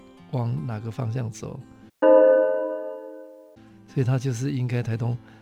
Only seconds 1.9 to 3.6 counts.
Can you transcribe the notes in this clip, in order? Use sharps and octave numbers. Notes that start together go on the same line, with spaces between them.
D#4 A4 C5 D#5 B5